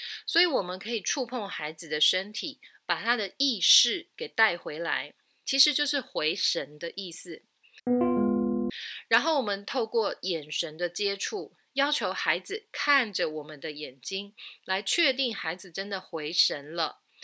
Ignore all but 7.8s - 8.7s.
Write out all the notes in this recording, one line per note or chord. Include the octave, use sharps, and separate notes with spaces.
B3
F4
G#3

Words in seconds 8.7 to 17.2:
然后我们透过眼神的接触，要求孩子看着我们的眼睛，来确定孩子真的回神了，